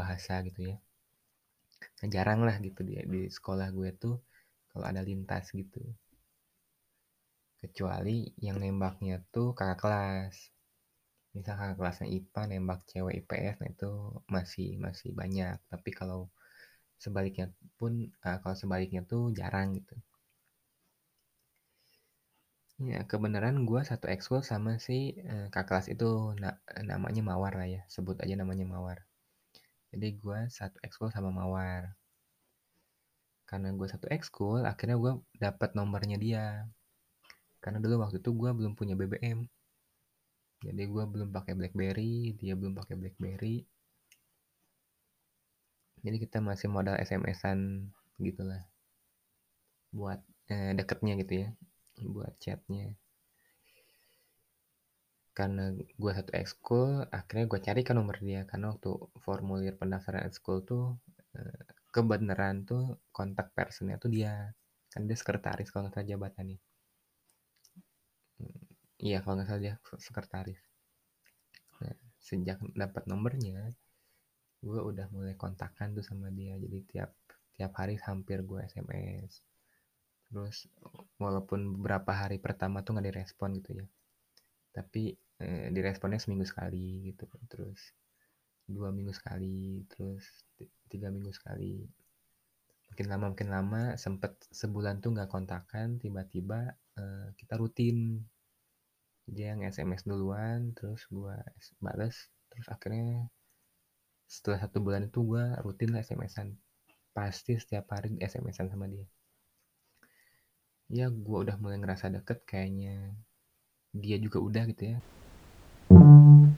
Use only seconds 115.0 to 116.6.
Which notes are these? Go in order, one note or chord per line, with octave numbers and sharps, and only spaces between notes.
F#2
F3
D3